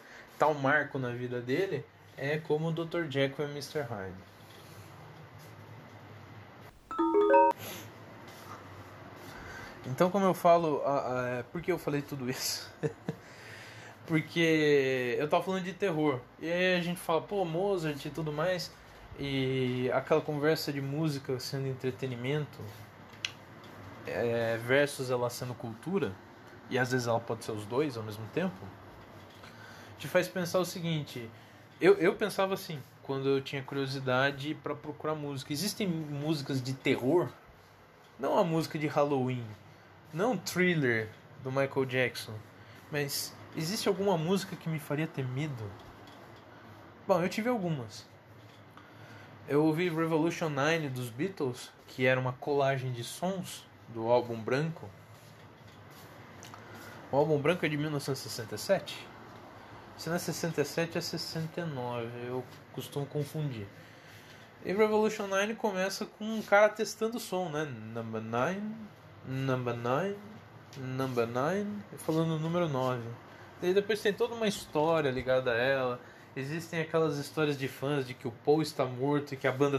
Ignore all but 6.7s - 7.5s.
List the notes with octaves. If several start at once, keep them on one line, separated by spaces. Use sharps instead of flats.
E6
E4 D#6
G#4
D#6
C#5 A#5